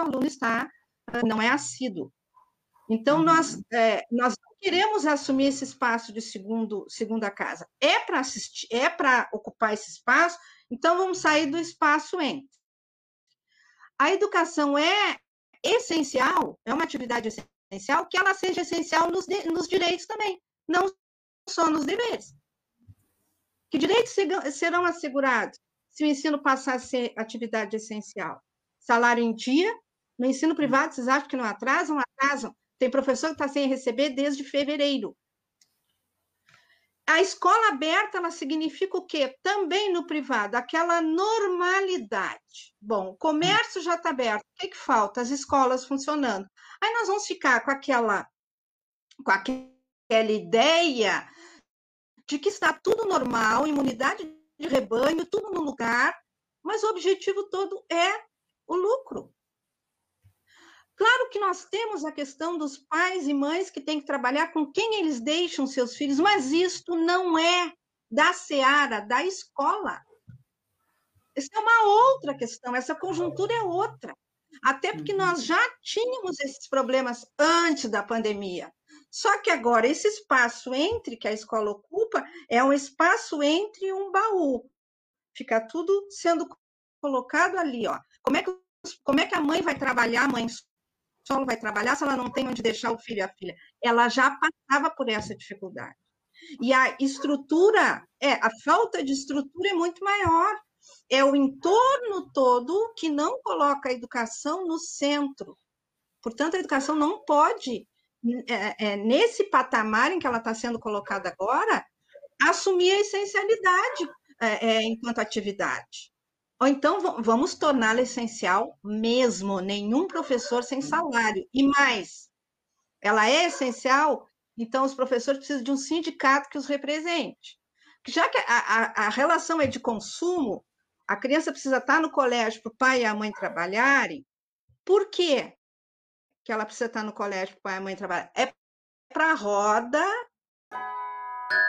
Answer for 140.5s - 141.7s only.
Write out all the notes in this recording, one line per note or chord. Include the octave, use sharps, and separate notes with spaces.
G#4 F#5 B5
D#5 F5 F#6 G#6 A6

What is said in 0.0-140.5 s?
o aluno está, não é assíduo. Então, uhum. nós, é, nós não queremos assumir esse espaço de segundo, segunda casa. É para assistir, é para ocupar esse espaço, então vamos sair do espaço entre. A educação é essencial, é uma atividade essencial, que ela seja essencial nos, nos direitos também, não só nos deveres. Que direitos serão assegurados se o ensino passar a ser atividade essencial? Salário em dia, no ensino privado, vocês acham que não atrasam? Atrasam. Tem professor que está sem receber desde fevereiro. A escola aberta, ela significa o quê? Também no privado, aquela normalidade. Bom, o comércio já está aberto, o que, que falta? As escolas funcionando. Aí nós vamos ficar com aquela, com aquela ideia de que está tudo normal, imunidade de rebanho, tudo no lugar, mas o objetivo todo é o lucro. Claro que nós temos a questão dos pais e mães que têm que trabalhar com quem eles deixam seus filhos, mas isto não é da seara da escola. Essa é uma outra questão, essa conjuntura é outra. Até porque uhum. nós já tínhamos esses problemas antes da pandemia. Só que agora, esse espaço entre que a escola ocupa é um espaço entre um baú. Fica tudo sendo colocado ali, ó. Como é que, como é que a mãe vai trabalhar, a mãe solo vai trabalhar se ela não tem onde deixar o filho e a filha? Ela já passava por essa dificuldade. E a estrutura, é, a falta de estrutura é muito maior. É o entorno todo que não coloca a educação no centro. Portanto, a educação não pode, é, é, nesse patamar em que ela está sendo colocada agora, assumir a essencialidade é, é enquanto atividade. Ou então vamos torná-la essencial mesmo, nenhum professor sem salário. E mais, ela é essencial, então os professores precisam de um sindicato que os represente. Já que a, a, a relação é de consumo, a criança precisa estar no colégio para o pai e a mãe trabalharem. Por quê que ela precisa estar no colégio pai e a mãe trabalharem? É para a roda